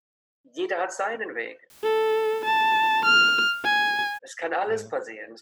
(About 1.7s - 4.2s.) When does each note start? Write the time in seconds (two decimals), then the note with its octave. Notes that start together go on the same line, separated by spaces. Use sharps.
1.84 A4
2.45 A5
3.05 F6
3.64 G#5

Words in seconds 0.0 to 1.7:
jeder hat seinen Weg.